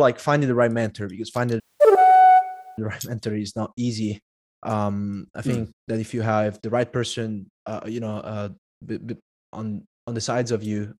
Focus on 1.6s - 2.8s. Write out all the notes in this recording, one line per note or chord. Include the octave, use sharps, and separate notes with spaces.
D5
A4
G4
F#5